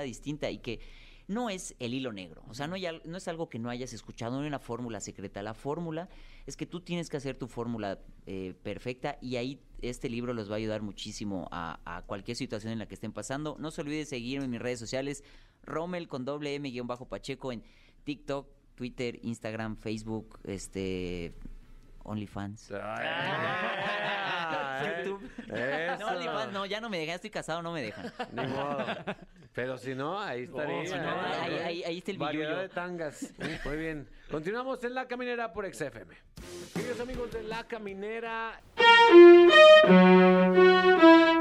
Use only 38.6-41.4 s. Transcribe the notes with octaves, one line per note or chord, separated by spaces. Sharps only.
A#4
F4
D#5
F#3
F#4
E4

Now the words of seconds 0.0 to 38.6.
distinta y que no es el hilo negro. O sea, no, es algo que no hayas escuchado, no hay una fórmula secreta. La fórmula es que tú tienes que hacer tu fórmula eh, perfecta y ahí este libro los va a ayudar muchísimo a, a cualquier situación en la que estén pasando. No se olvide seguirme en mis redes sociales, Rommel con doble M guion bajo Pacheco en TikTok, Twitter, Instagram, Facebook, este OnlyFans. YouTube. Eso. No, OnlyFans, no, ya no me dejan, estoy casado, no me dejan. Ni modo. Pero si no, ahí estaría. Oh, si no, ahí- ahí- ahí está el Variedad billullo. de tangas. Muy bien. Continuamos en La Caminera por XFM. Queridos amigos de La Caminera,